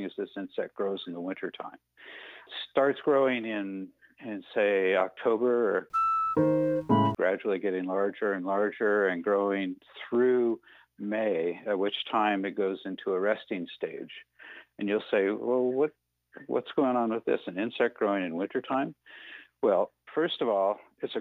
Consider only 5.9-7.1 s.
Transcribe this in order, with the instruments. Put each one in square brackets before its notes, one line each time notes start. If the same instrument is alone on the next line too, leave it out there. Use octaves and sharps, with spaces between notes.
[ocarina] E6
[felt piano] D#3 [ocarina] C5
[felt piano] A2 C#3 G#3 [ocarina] B5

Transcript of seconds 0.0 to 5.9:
is this insect grows in the wintertime. Starts growing in in say October